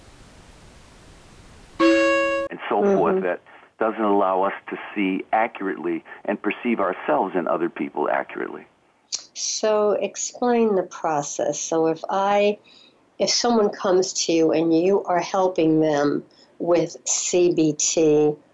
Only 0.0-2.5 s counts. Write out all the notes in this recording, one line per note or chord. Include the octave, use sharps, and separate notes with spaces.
E4 C#5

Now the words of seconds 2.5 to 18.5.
and so mm-hmm. forth, that doesn't allow us to see accurately and perceive ourselves and other people accurately. So explain the process. So if I if someone comes to you and you are helping them with CBT,